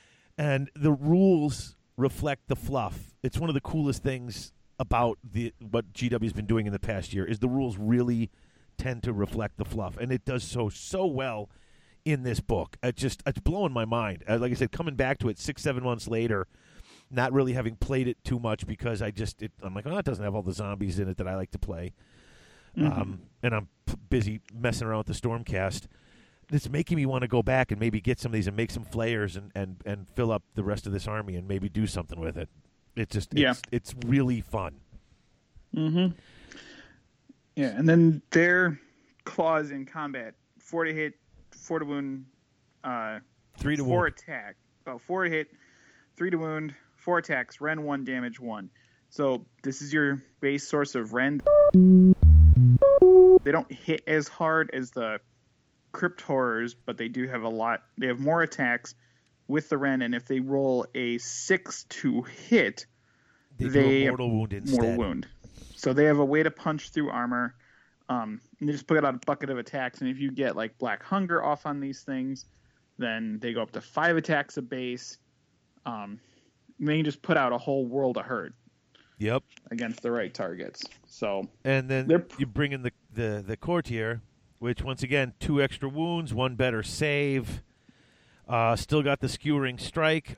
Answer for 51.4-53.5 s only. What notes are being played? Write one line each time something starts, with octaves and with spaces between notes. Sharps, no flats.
D5
F#3
D#2
B2
C#5
F#4